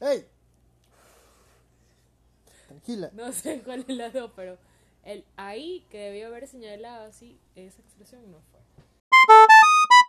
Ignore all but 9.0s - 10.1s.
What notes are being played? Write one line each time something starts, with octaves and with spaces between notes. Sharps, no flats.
C6
A4
A5
D#6
B5